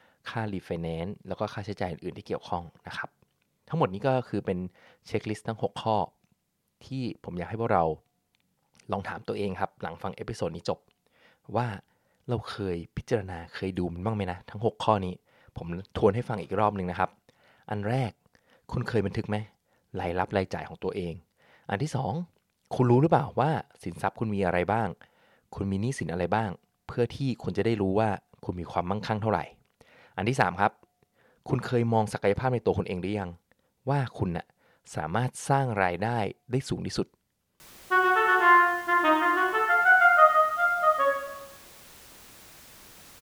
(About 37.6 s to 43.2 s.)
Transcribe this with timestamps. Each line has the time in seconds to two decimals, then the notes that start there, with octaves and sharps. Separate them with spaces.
37.91 F#4
38.04 F#4
38.16 A4
38.28 F#4
38.40 F4
38.88 F4
39.04 D#4
39.21 F4
39.37 F#4
39.53 A4
39.69 F5
39.85 F#5
40.01 F5
40.18 D#5
40.33 D#5
40.58 F5
40.83 D#5
40.99 C#5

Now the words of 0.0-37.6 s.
ค่ารีไฟแนนซ์แล้วก็ค่าใช้จ่ายอื่นที่เกี่ยวข้องนะครับทั้งหมดนี้ก็คือเป็น checklist ทั้ง 6 ข้อ ที่ผมอยากให้พวกเรา ลองถามตัวเองครับ หลังฟัง episode นี้จบ ว่า เราเคยพิจารณาเคยดูมันบ้างไหมนะ ทั้ง 6 ข้อนี้ ผมทวนให้ฟังอีกรอบหนึ่งนะครับอันแรกคุณเคยบันทึกไหมรายรับรายจ่ายของตัวเองอันที่ 2 คุณรู้หรือเปล่าว่า สินทรัพย์คุณมีอะไรบ้างคุณมีหนี้สินอะไรบ้างเพื่อที่คุณจะได้รู้ว่าคุณมีความมั่งคั่งเท่าไหร่ อันที่ 3 ครับ คุณเคยมองศักยภาพในตัวคุณเองหรือยังว่าคุณนะ่ะสามารถสร้างรายได้ได้สูงที่สุด